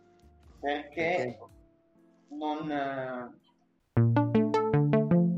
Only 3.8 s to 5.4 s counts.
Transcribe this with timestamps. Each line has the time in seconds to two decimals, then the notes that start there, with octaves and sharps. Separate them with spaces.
3.97 A#2
4.16 D4
4.35 A3
4.54 A4
4.73 D3
4.93 A3
5.11 F3